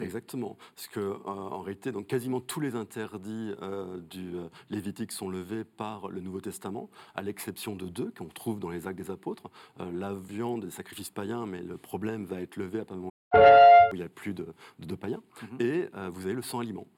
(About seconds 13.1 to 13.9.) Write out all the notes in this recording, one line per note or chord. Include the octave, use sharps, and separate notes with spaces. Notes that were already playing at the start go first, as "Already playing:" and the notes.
A4 C#5 F5